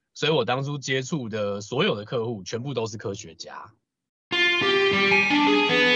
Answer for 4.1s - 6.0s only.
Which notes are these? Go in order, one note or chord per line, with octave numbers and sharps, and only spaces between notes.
F4
G4
G3
G#5
D4
G#4
B3